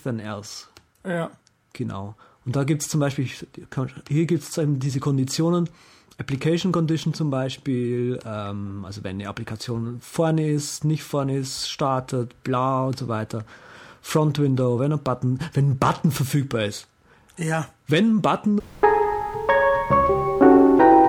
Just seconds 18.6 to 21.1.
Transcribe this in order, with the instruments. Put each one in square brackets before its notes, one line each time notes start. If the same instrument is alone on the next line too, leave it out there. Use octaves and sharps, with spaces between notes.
[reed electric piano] G#4 A4 G#5 A#5
C#5 A#5 C#6 G#6
C#2 C#5 C#6
G4
C#4 D#4 F#4 G4 A4
E4 B4 G5 A#5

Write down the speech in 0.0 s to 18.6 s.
then else. Ja. Genau. Und da gibt es zum Beispiel, hier gibt es eben diese Konditionen, Application Condition zum Beispiel, ähm, also wenn eine Applikation vorne ist, nicht vorne ist, startet, bla und so weiter. Front Window, wenn ein Button, wenn ein Button verfügbar ist. Ja. Wenn ein Button